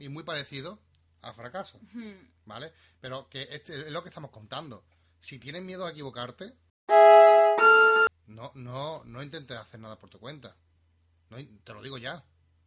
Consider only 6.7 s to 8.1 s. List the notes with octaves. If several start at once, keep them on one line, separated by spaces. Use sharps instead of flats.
G#4 E5
A4 F6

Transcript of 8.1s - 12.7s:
no, no, no intentes hacer nada por tu cuenta. No, te lo digo ya.